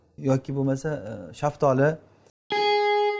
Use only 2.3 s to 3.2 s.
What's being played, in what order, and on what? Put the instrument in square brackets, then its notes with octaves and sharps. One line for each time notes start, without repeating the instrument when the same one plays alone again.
[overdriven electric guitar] G#4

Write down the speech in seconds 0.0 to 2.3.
yoki bo'lmasa e, shaftoli